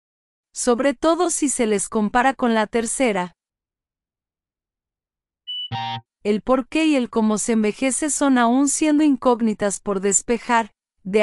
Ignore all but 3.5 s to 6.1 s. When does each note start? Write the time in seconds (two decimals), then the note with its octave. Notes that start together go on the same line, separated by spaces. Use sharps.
5.47 F#7
5.72 A#2 G5 A#5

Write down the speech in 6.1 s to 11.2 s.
el por qué y el cómo se envejece son aún siendo incógnitas por despejar, de